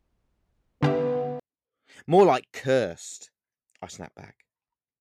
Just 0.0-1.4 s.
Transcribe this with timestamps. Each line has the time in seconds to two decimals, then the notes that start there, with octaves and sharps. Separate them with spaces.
0.83 D3 B3 G4 E5